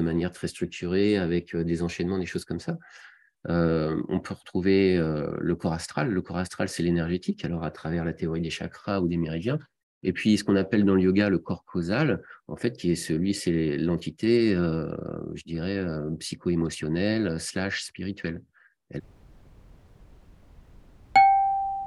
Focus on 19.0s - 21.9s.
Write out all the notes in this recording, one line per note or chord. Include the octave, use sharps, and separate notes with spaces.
G5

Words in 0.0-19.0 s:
manière très structurée, avec euh, des enchaînements, des choses comme ça. Euh, on peut retrouver euh, le corps astral. Le corps astral, c'est l'énergétique, alors à travers la théorie des chakras ou des méridiens. Et puis, ce qu'on appelle dans le yoga le corps causal, en fait, qui est celui, c'est l'entité, je dirais, psycho-émotionnelle slash spirituelle. Et